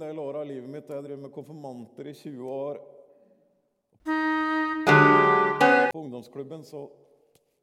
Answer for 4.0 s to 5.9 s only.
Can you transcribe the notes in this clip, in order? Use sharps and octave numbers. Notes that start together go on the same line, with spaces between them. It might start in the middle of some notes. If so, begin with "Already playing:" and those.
D#4
D3 F#3 G#3 G4
B3 C#4 C5